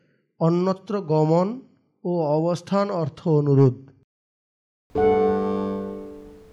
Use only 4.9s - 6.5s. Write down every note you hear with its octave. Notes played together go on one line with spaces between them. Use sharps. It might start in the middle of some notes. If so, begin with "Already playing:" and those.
G2 A4 F#5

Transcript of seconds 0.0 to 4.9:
অন্যত্র গমন ও অবস্থান অর্থ অনুরোধ